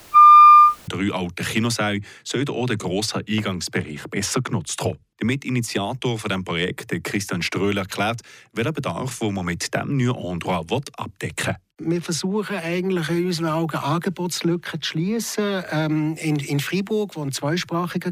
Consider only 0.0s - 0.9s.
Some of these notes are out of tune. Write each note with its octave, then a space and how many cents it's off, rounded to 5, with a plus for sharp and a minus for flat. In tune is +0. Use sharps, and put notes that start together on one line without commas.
D6 +35